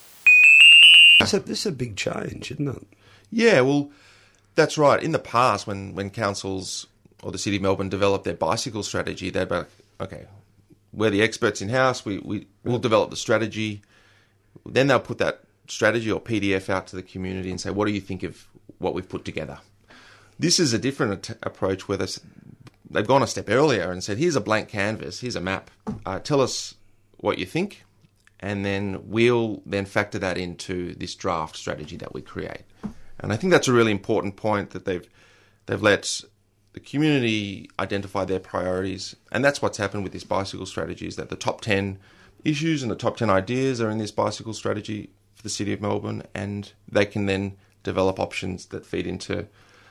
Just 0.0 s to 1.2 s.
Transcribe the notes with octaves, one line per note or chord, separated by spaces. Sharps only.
D#7
E7
F7
F7
F#7
F7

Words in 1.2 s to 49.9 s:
this is a, this is a big change, isn't it? Yeah, well, that's right. In the past, when, when councils or the City of Melbourne developed their bicycle strategy, they'd be like, okay, we're the experts in house, we, we, we'll develop the strategy. Then they'll put that strategy or PDF out to the community and say, what do you think of what we've put together? This is a different approach where they've, they've gone a step earlier and said, here's a blank canvas, here's a map, uh, tell us what you think, and then we'll then factor that into this draft strategy that we create. And I think that's a really important point that they've they've let the community identify their priorities, and that's what's happened with this bicycle strategy. Is that the top ten issues and the top ten ideas are in this bicycle strategy for the city of Melbourne, and they can then develop options that feed into